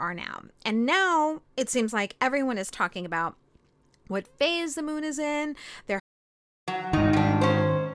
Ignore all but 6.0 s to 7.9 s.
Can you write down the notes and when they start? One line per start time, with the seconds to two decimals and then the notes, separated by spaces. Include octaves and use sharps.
6.68 F#3
6.93 G#2 D#3 D#4
7.13 G3 D4
7.41 C#4 C5